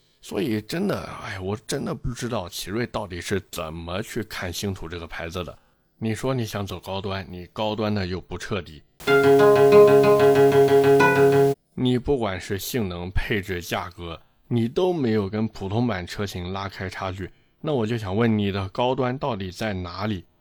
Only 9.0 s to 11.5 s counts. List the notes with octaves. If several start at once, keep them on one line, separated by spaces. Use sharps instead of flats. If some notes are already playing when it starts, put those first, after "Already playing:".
C#3 F5
C#3
G#3
C#3
G#3
C#3
G#3
C#3
C#3
C#3
C#3
C#3
F3 B4
C#3
C#3